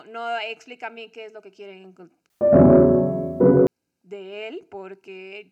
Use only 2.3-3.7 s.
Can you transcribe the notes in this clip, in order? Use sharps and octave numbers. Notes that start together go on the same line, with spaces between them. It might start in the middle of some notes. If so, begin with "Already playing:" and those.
D5
E2 C#3 F#3 C#5 E5
C#3 F#3 B4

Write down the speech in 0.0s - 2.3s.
no explican bien qué es lo que quieren